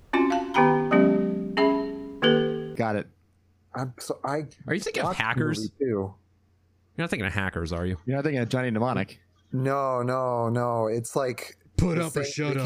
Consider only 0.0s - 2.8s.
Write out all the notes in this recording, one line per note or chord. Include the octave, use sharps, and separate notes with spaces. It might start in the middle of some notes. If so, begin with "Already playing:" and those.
C4 C#4 F4 F#4 G#5 C6
F5 A5
D#3 B3 G4 G5 A#5 B5
F#3 G#3 B3 C#4 G4
C#4 G#4 E5 B5
D#3 A#3 G4 A4 B4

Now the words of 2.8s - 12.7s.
Got it. I'm so I. Are you thinking of hackers? Too. You're not thinking of hackers, are you? You're not thinking of Johnny Mnemonic. No, no, no. It's like Put the up or same- shut It up.